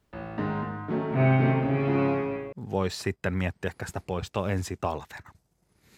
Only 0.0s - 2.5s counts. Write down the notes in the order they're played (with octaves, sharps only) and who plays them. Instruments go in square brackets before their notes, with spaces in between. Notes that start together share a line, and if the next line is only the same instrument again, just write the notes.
[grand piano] A1
G#2 D#3 G#3
G#2
D#3 F#3 A3 C#4
[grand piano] G#2 [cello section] C3
[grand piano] D#3 F#3 A3 C#4
[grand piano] A1 [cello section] C#3
[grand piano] G#2 F3
A1